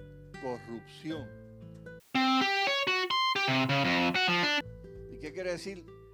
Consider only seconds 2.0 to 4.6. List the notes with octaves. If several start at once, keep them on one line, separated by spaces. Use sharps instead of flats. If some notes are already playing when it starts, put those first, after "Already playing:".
C4
G4
C#5
F#4
C6
G4
C3
C#3
F2
F#4
F3
D4